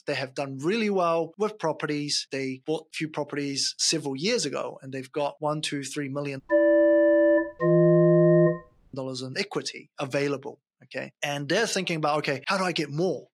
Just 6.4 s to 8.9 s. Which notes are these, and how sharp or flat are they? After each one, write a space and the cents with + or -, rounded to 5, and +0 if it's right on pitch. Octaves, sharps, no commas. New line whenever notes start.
E4 +0 D5 +0
E3 +0 F4 +0 D#5 -20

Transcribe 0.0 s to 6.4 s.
They have done really well with properties. They bought a few properties several years ago and they've got one, two, three million